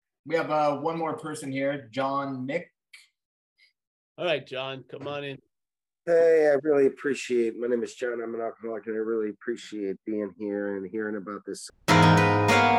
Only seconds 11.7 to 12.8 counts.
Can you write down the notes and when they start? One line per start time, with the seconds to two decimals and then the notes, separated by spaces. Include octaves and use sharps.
11.88 E2 G#2 E4 A#4 F5
12.02 D#4
12.17 B4
12.48 A#3 B3 C#5 F5 F#5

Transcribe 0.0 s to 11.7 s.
We have uh, one more person here, John Mick. All right, John, come on in. Hey, I really appreciate. My name is John. I'm an alcoholic, and I really appreciate being here and hearing about this.